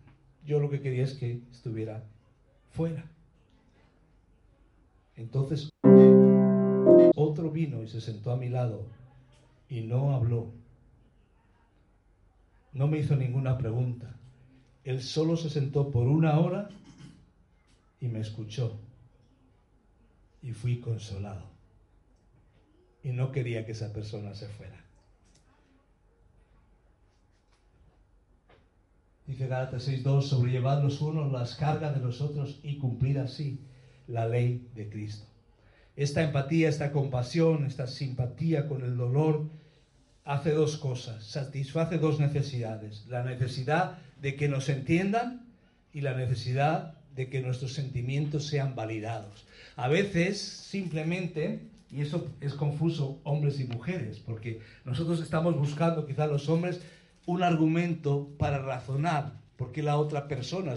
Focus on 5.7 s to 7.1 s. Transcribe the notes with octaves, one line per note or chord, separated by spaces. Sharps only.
C3 G3 C4
F3 C4 D#4